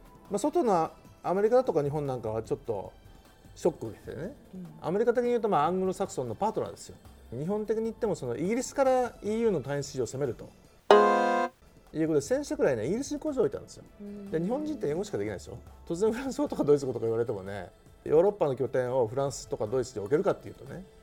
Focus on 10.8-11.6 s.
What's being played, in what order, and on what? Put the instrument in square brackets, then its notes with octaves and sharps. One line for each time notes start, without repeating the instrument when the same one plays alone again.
[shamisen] G#3 [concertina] B3 F4 C5